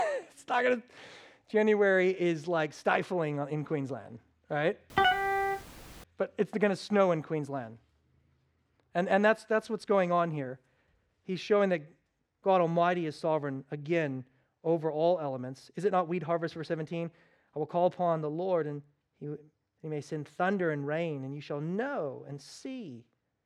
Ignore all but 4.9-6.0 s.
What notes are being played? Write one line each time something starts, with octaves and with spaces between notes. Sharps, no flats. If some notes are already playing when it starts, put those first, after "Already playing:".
G4
F#5
G4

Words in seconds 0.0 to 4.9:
it's not going to. January is like stifling in Queensland, right?